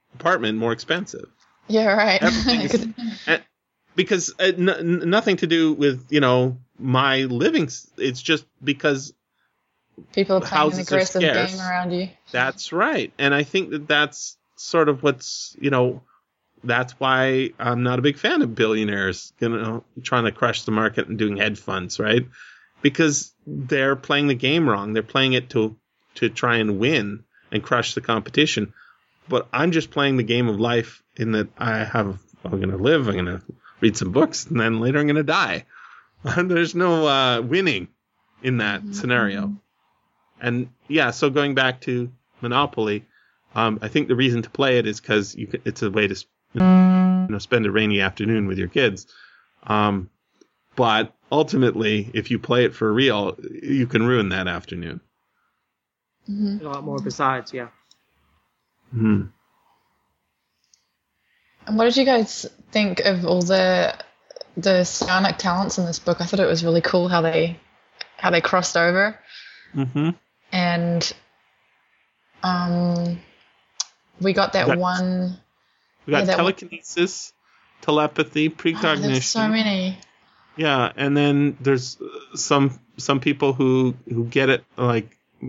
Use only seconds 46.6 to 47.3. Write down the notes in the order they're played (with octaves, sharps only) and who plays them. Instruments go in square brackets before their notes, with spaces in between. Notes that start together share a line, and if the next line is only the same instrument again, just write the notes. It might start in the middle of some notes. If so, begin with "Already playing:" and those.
Already playing: [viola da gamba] F#3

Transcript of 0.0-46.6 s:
apartment more expensive Yeah, right. And- because uh, n- nothing to do with you know my living it's just because People are playing an aggressive game around you. that's right and i think that that's sort of what's you know that's why i'm not a big fan of billionaires you know trying to crush the market and doing hedge funds right because they're playing the game wrong they're playing it to to try and win and crush the competition but i'm just playing the game of life in that i have i'm going to live i'm going to read some books and then later i'm going to die There's no uh, winning in that scenario. And yeah, so going back to Monopoly, um, I think the reason to play it is because it's a way to you